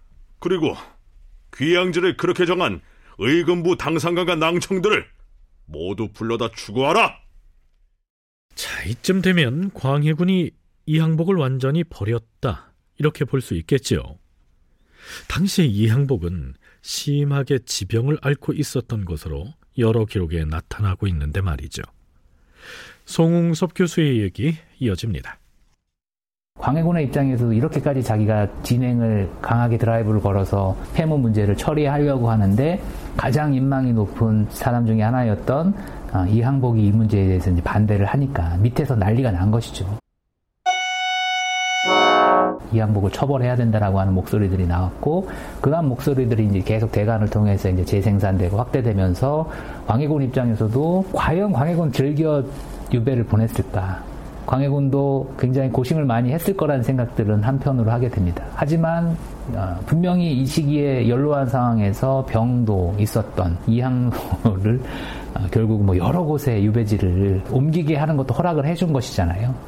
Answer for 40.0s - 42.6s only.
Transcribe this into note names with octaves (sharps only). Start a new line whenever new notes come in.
F#5
B1 G#2 F#3